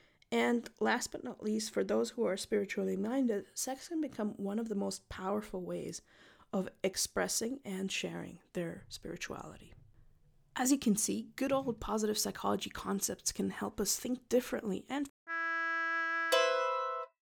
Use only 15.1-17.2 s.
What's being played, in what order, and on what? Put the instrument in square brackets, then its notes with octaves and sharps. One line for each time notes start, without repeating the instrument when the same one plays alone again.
[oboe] E4
[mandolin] B4 C5 E5